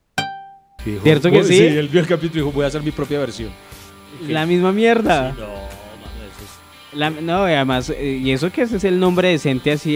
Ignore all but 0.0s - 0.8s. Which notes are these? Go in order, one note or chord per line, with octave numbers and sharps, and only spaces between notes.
G5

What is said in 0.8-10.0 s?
sí, dijo, ¿Cierto que "Oh, sí? él vio el capítulo y dijo, voy a hacer mi propia versión. La misma mierda. Sí, no, mano, eso es- La- no, y además, eh, y eso que ese es el nombre decente así